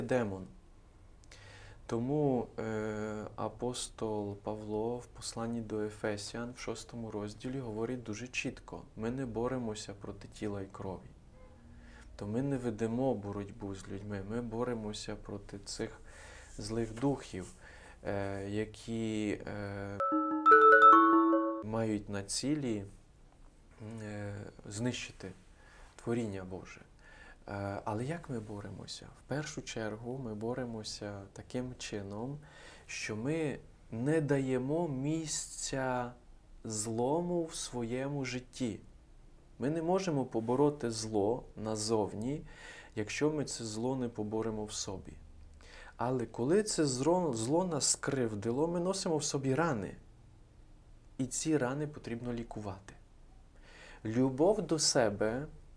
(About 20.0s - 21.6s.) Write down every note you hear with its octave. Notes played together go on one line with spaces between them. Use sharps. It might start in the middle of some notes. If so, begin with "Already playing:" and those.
Already playing: C#5 E6
D#4
D#4
E6
A4 F#6
E6
C#5 F#6
E6
E4 C#6
E4
C#5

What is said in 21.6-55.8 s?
мають на цілі е, знищити творіння Боже. Але як ми боремося? В першу чергу ми боремося таким чином, що ми не даємо місця злому в своєму житті. Ми не можемо побороти зло назовні, якщо ми це зло не поборемо в собі. Але коли це зло, зло нас скривдило, ми носимо в собі рани. І ці рани потрібно лікувати. Любов до себе,